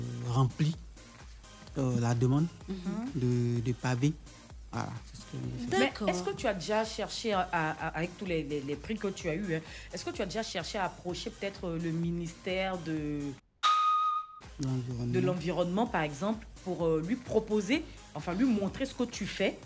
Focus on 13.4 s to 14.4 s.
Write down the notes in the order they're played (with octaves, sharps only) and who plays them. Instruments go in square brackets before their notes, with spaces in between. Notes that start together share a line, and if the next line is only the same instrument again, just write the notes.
[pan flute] D#6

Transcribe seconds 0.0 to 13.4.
remplir euh, la demande Mhm. de, de pavés. Voilà, c'est ce que je fais. Mais D'accord. est-ce que tu as déjà cherché, à- à- avec tous les, les- les prix que tu as eus, hein, est-ce que tu as déjà cherché à approcher peut-être euh, le ministère de,